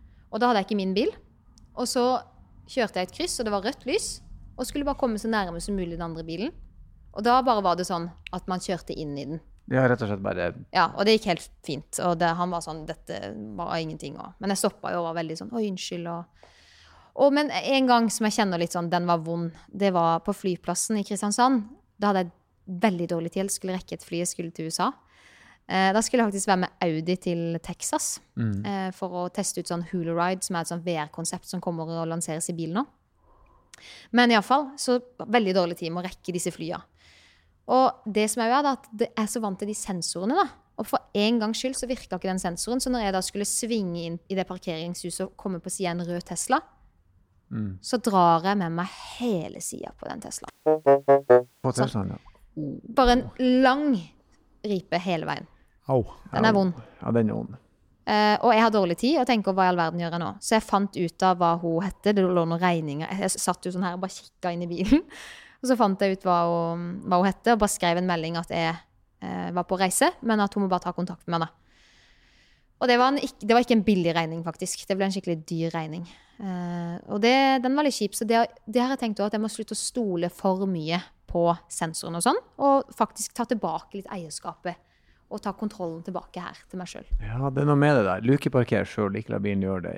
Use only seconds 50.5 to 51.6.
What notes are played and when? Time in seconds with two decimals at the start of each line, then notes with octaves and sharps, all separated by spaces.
50.66 D#3
50.87 C#3
51.08 C#3
51.30 B2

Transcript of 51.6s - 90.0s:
På Teslaen, ja. bare en lang ripe hele veien. Au. Den er vond. Ja, den er vond. Uh, og jeg har dårlig tid og tenker hva i all verden gjør jeg nå? Så jeg fant ut av hva hun hette. Det lå noen regninger. Jeg satt jo sånn her og bare kikka inn i bilen. Og så fant jeg ut hva hun, hva hun hette, og bare skrev en melding at jeg uh, var på reise, men at hun må bare ta kontakt med meg. da. Og det var, en, det var ikke en billig regning, faktisk. Det ble en skikkelig dyr regning. Eh, og det, den var litt kjip, så det, det har jeg tenkt også, at jeg må slutte å stole for mye på sensoren og sånn, og faktisk ta tilbake litt eierskapet. Og ta kontrollen tilbake her til meg sjøl. Ja, det er noe med det der. Lukeparker sjøl, ikke la bilen gjøre det.